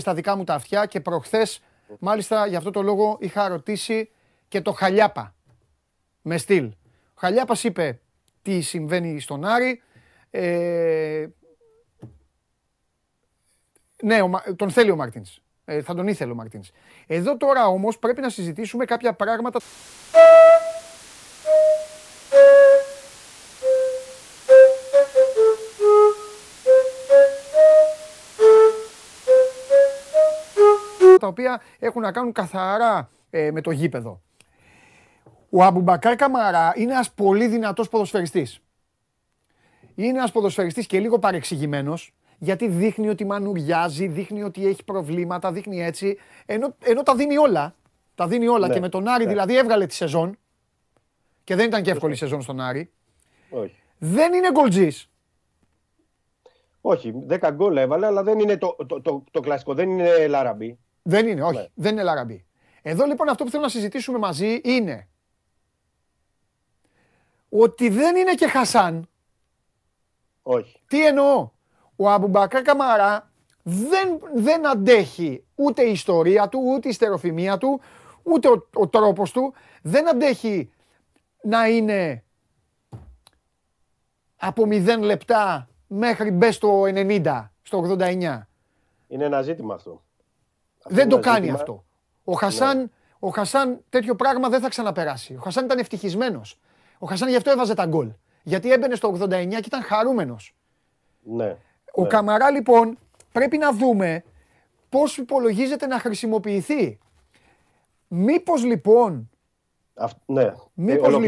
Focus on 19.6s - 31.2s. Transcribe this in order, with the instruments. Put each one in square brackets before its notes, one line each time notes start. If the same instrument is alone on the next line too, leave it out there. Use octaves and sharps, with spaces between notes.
[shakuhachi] E5
D#5
C#5
C5
C5
C#5
C5
A4
G#4
C5
C#5
D#5
A4
C5
C#5
D#5
G#4
F#4